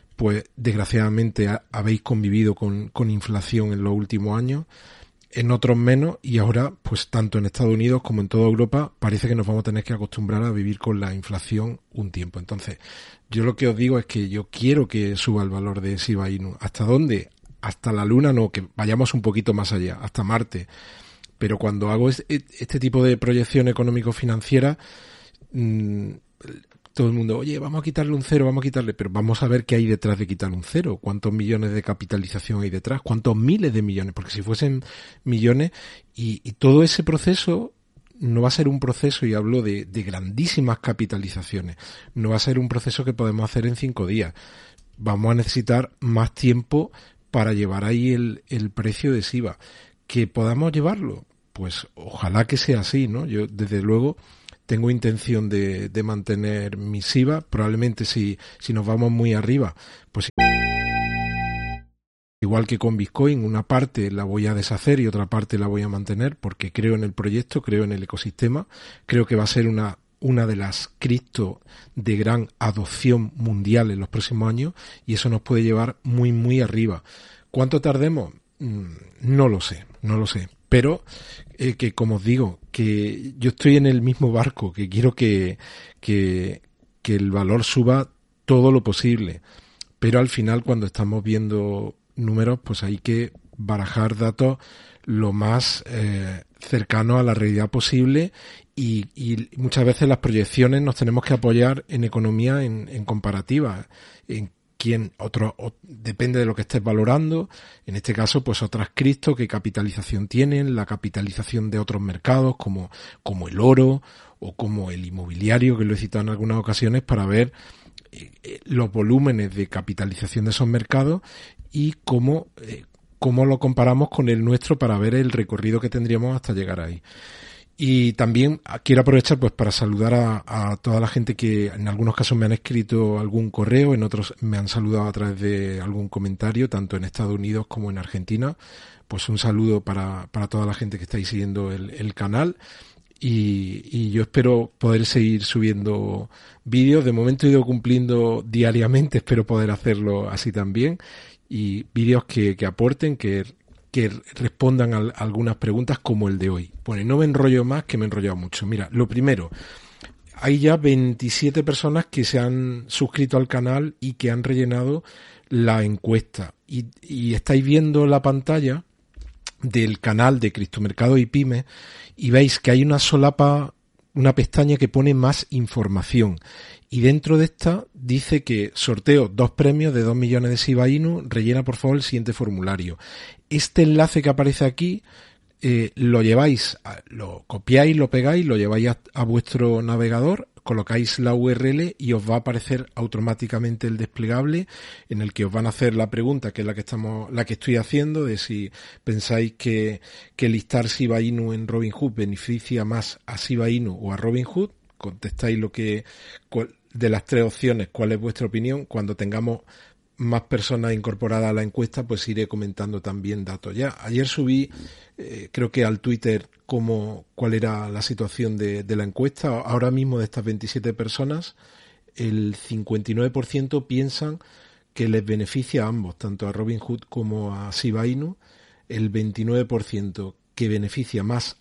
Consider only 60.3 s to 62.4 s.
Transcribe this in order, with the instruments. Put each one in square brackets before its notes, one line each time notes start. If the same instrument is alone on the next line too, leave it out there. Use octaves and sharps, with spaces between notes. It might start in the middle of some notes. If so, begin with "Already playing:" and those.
[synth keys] A#1 G5 B6 D#7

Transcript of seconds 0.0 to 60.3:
pues desgraciadamente habéis convivido con, con inflación en los últimos años en otros menos y ahora, pues tanto en Estados Unidos como en toda Europa, parece que nos vamos a tener que acostumbrar a vivir con la inflación un tiempo. Entonces, yo lo que os digo es que yo quiero que suba el valor de Shiba Inu. ¿Hasta dónde? Hasta la Luna no, que vayamos un poquito más allá, hasta Marte. Pero cuando hago este tipo de proyección económico-financiera, mm, todo el mundo, oye, vamos a quitarle un cero, vamos a quitarle, pero vamos a ver qué hay detrás de quitar un cero, cuántos millones de capitalización hay detrás, cuántos miles de millones, porque si fuesen millones y, todo ese proceso no va a ser un proceso, y hablo de, grandísimas capitalizaciones, no va a ser un proceso que podemos hacer en cinco días. Vamos a necesitar más tiempo para llevar ahí el, el precio de SIVA. ¿Que podamos llevarlo? Pues ojalá que sea así, ¿no? Yo, desde luego, tengo intención de, de, mantener mi SIVA. Probablemente si, si nos vamos muy arriba, pues